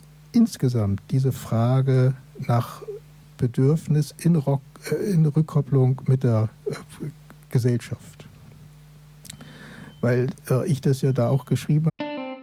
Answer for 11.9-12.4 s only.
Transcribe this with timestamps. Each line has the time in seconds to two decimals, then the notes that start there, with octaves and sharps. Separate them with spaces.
12.00 D4
12.17 C4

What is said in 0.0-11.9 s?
insgesamt diese Frage nach Bedürfnis in, Rock, äh, in Rückkopplung mit der äh, Gesellschaft. weil äh, ich das ja da auch geschrieben